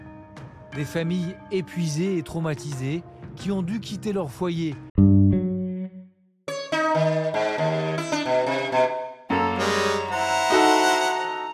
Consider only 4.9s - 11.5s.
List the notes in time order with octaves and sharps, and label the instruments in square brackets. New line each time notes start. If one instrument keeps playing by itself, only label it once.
[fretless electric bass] G2
F#3
[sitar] C#5
D#4
D#3
G#2
D#2
E4
D4
B2
C3
B2
[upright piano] F#2 [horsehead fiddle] A#3 A4
[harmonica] G3 G#3 [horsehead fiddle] C#5
[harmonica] E4 C5 F#5 [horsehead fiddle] A#5
[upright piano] D#4 F#4 A4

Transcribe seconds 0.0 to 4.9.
Des familles épuisées et traumatisées qui ont dû quitter leur foyer